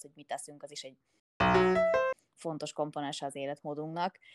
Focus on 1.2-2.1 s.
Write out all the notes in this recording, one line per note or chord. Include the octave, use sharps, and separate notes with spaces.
B1
F#3
E5
C5